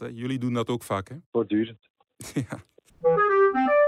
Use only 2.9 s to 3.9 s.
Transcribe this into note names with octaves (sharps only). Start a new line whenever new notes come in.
E3
G#4
G4
C4
D5